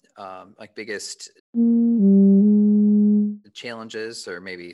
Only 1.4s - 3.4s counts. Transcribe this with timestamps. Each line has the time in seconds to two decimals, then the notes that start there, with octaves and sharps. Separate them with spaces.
1.56 A#3
1.99 G3
2.41 G#3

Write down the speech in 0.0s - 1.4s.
um, like biggest